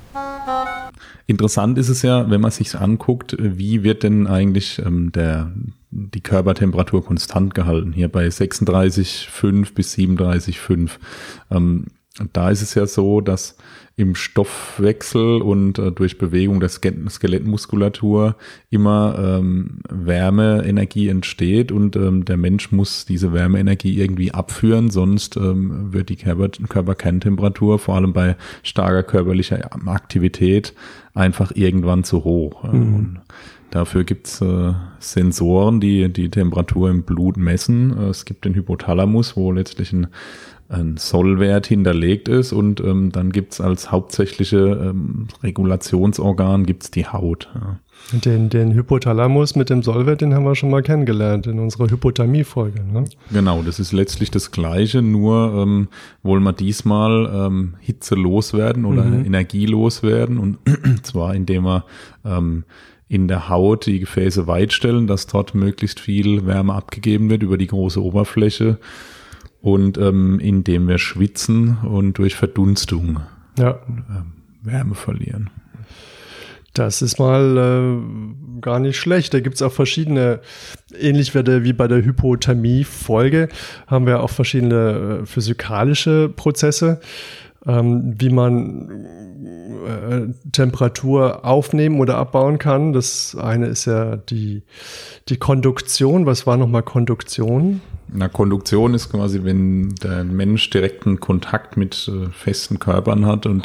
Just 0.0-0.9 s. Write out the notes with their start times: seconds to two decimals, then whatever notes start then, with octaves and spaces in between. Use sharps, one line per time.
0.15 C#4
0.47 C4
0.65 F#5